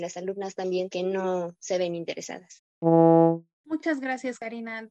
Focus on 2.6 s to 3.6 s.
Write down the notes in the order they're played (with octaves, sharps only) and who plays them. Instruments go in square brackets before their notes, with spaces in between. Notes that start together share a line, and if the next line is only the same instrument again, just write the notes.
[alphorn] E3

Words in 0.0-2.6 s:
las alumnas también que no se ven interesadas.